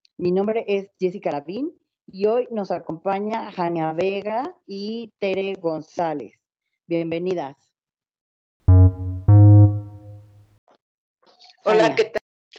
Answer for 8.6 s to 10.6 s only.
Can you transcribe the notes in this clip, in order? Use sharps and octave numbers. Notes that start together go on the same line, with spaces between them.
F#2
G#2